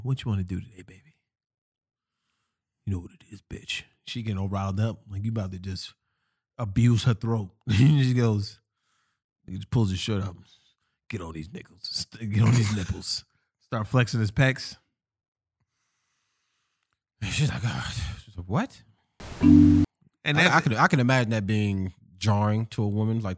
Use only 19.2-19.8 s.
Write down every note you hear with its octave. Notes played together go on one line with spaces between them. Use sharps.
F#2 E3 B3 D4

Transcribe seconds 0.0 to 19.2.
What you want to do today, baby? You know what it is, bitch. She getting all riled up, like you about to just abuse her throat. he just goes, he just pulls his shirt up. Get on these nickels. Get on these nipples. Start flexing his pecs. She's like, oh, she's like, what?